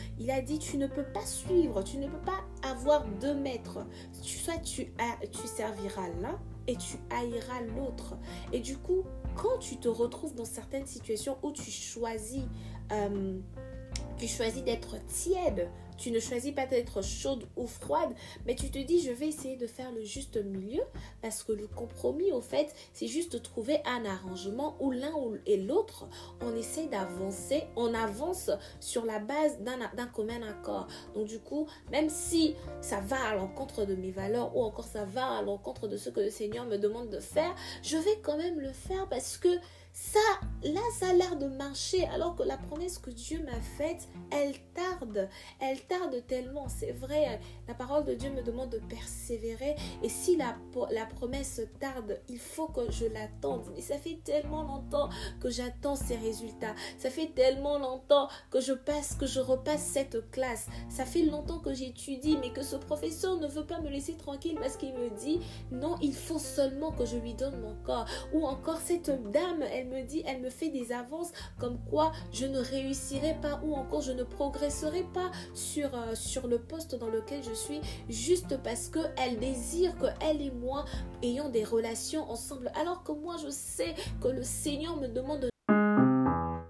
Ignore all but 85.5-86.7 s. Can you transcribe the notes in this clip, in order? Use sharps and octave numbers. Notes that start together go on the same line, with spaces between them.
G#3
C3
E2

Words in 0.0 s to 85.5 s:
Il a dit, tu ne peux pas suivre, tu ne peux pas avoir deux maîtres. Soit tu, tu serviras l'un et tu haïras l'autre. Et du coup, quand tu te retrouves dans certaines situations où tu choisis... Euh, tu choisis d'être tiède, tu ne choisis pas d'être chaude ou froide, mais tu te dis je vais essayer de faire le juste milieu parce que le compromis au fait c'est juste trouver un arrangement où l'un et l'autre on essaie d'avancer, on avance sur la base d'un commun accord. Donc du coup même si ça va à l'encontre de mes valeurs ou encore ça va à l'encontre de ce que le Seigneur me demande de faire, je vais quand même le faire parce que ça, là, ça a l'air de marcher, alors que la promesse que Dieu m'a faite, elle tarde. Elle tarde tellement. C'est vrai, la parole de Dieu me demande de persévérer. Et si la, promesse tarde, il faut que je l'attende. Mais ça fait tellement longtemps que j'attends ces résultats. Ça fait tellement longtemps que je passe, que je repasse cette classe. Ça fait longtemps que j'étudie, mais que ce professeur ne veut pas me laisser tranquille parce qu'il me dit, non, il faut seulement que je lui donne mon corps. Ou encore cette dame, elle me dit, elle me fait des avances comme quoi je ne réussirai pas ou encore je ne progresserai pas euh, sur le poste dans lequel je suis juste parce que elle désire que elle et moi ayons des relations ensemble alors que moi je sais que le Seigneur me demande de